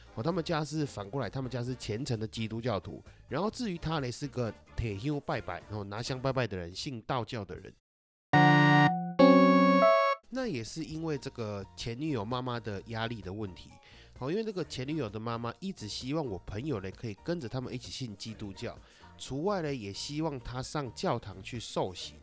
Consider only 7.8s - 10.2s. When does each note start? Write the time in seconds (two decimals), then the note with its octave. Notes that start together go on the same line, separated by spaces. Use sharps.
8.33 D3 F3 F#5 A#5
9.19 F#3 C4 C#4 C#5
9.82 E5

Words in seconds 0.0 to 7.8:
哦，他们家是反过来，他们家是虔诚的基督教徒。然后至于他呢，是个铁香拜拜，然后拿香拜拜的人，信道教的人。